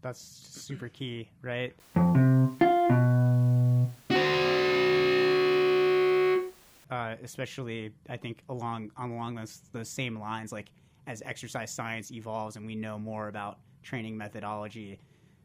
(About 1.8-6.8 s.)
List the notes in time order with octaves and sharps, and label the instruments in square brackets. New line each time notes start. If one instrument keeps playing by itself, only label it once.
[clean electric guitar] F2
C3
F4
B2
[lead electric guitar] F#4 C5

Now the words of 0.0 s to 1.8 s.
that's super key, right?